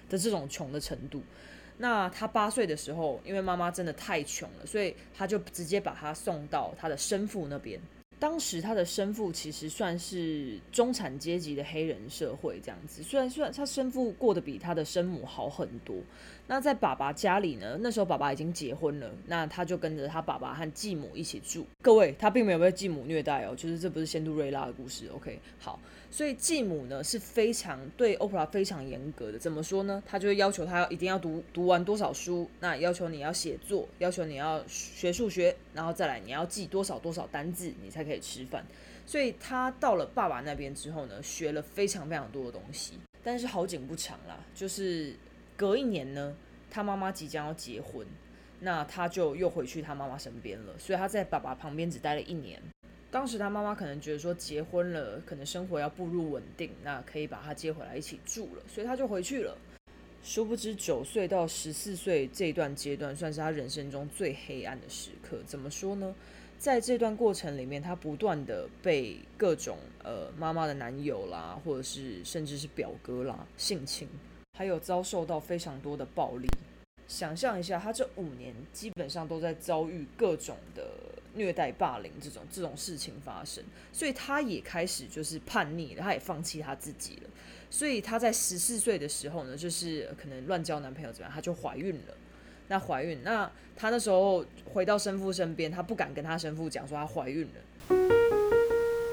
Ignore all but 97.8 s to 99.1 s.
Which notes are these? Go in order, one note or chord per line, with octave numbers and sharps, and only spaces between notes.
F#4
A#4
G#4
A#4
A#4